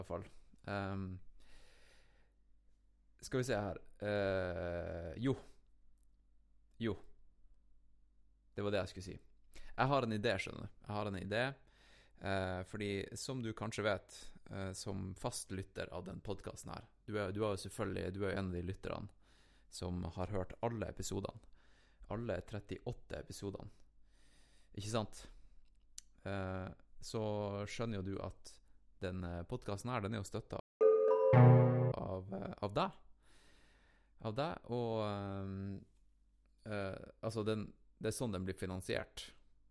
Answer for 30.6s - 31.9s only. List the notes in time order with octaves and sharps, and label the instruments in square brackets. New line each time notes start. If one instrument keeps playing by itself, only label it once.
[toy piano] A4 C5
C5 B5
[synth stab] B2 D#3 B3